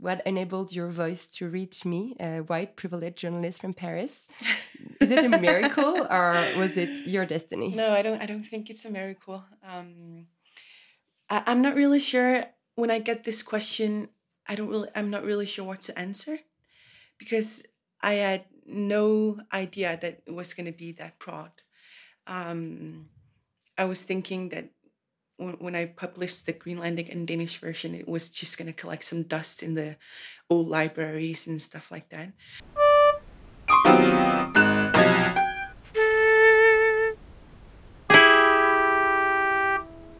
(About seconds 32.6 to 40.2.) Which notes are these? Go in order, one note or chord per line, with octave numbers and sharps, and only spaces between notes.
D5
C6 C#6 D#6 D7
D#3 F#3 B3 C4 F4 G4
G#1 G#2 F#6 E7
B1 C3 F3 D#5 G#6
G5
A4
E4 G4 G#4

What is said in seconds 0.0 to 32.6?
What enabled your voice to reach me, a white privileged journalist from Paris? Is it a miracle or was it your destiny? No, I don't. I don't think it's a miracle. Um, I, I'm not really sure. When I get this question, I don't really. I'm not really sure what to answer, because I had no idea that it was going to be that broad. Um, I was thinking that when, I published the Greenlandic and Danish version, it was just going to collect some dust in the old libraries and stuff like that.